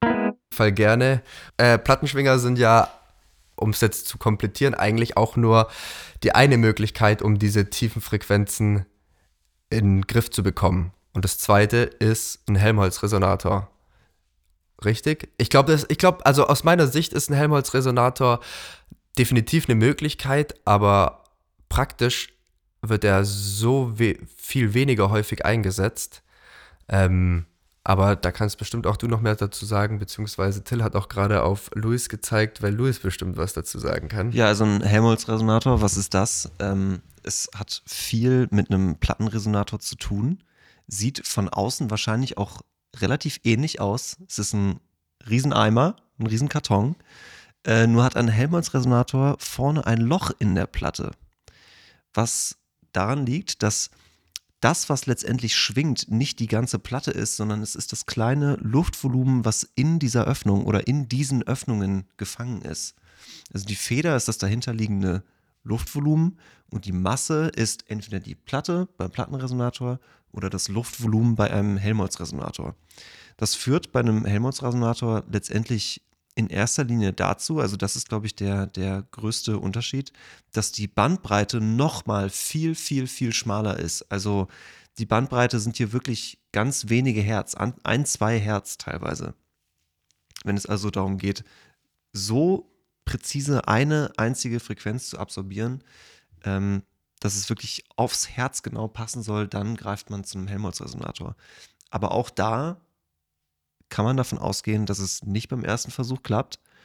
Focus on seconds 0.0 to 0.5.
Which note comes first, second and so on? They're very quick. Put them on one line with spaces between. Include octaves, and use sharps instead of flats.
A#3 E4 B3 G#3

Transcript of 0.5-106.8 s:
Fall gerne. Äh, Plattenschwinger sind ja, um es jetzt zu komplettieren, eigentlich auch nur die eine Möglichkeit, um diese tiefen Frequenzen in den Griff zu bekommen. Und das zweite ist ein Helmholtz-Resonator. Richtig? Ich glaube, ich glaube, also aus meiner Sicht ist ein Helmholtz-Resonator definitiv eine Möglichkeit, aber praktisch wird er so we viel weniger häufig eingesetzt. Ähm, Aber da kannst bestimmt auch du noch mehr dazu sagen, beziehungsweise Till hat auch gerade auf Louis gezeigt, weil Louis bestimmt was dazu sagen kann. Ja, also ein Helmholtz-Resonator, was ist das? Ähm, es hat viel mit einem Plattenresonator zu tun. Sieht von außen wahrscheinlich auch relativ ähnlich aus. Es ist ein Rieseneimer, ein Riesenkarton. Äh, nur hat ein Helmholtz-Resonator vorne ein Loch in der Platte. Was daran liegt, dass das, was letztendlich schwingt, nicht die ganze Platte ist, sondern es ist das kleine Luftvolumen, was in dieser Öffnung oder in diesen Öffnungen gefangen ist. Also die Feder ist das dahinterliegende Luftvolumen und die Masse ist entweder die Platte beim Plattenresonator oder das Luftvolumen bei einem Helmholtz-Resonator. Das führt bei einem Helmholtz-Resonator letztendlich in erster Linie dazu, also das ist, glaube ich, der, der größte Unterschied, dass die Bandbreite nochmal viel, viel, viel schmaler ist. Also die Bandbreite sind hier wirklich ganz wenige Hertz, ein, zwei Hertz teilweise. Wenn es also darum geht, so präzise eine einzige Frequenz zu absorbieren, ähm, dass es wirklich aufs Herz genau passen soll, dann greift man zu einem Helmholtz-Resonator. Aber auch da kann man davon ausgehen, dass es nicht beim ersten Versuch klappt.